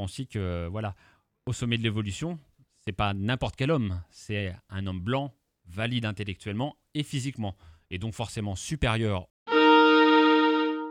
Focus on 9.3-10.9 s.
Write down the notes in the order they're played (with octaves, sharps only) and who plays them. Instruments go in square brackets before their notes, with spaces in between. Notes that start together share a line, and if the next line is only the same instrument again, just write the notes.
[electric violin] D#4 A#4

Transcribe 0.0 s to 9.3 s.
aussi que, voilà, au sommet de l'évolution, c'est pas n'importe quel homme, c'est un homme blanc, valide intellectuellement et physiquement, et donc forcément supérieur